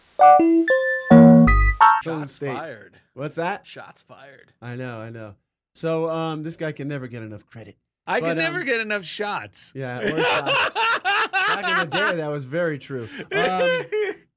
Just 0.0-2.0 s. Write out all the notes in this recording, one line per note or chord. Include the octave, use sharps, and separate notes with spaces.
D5 F#5 D6
E4
C5 A6
E3 A#3 C#5 F#5
G1 D#6 B6
A5 A#5 C#6 E6 F6 G6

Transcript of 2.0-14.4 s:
Shots state. fired. What's that? Shots fired. I know, I know. So um, this guy can never get enough credit. I But, can never um, get enough shots. Yeah, or shots. back in the day, that was very true. Um,